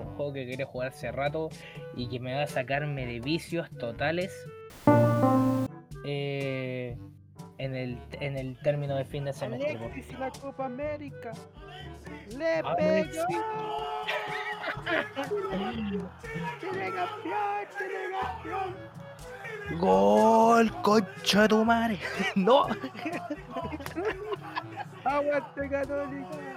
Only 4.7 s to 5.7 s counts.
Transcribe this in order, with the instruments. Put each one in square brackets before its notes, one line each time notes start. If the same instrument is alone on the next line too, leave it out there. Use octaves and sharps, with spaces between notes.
[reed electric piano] A#2 D4
C4